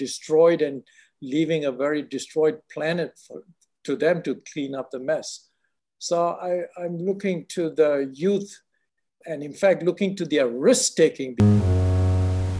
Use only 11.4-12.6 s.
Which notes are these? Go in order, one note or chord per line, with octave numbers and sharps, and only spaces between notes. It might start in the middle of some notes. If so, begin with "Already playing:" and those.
Already playing: G#2
F#2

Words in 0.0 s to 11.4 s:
destroyed and leaving a very destroyed planet for, to them to clean up the mess. So I, I'm looking to the youth and in fact looking to their risk-taking